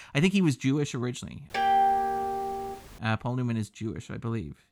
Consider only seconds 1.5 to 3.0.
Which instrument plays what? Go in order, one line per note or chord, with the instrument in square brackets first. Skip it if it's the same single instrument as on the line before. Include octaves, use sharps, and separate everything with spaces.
[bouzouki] A#3 G4 G5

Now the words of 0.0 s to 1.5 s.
I think he was Jewish originally.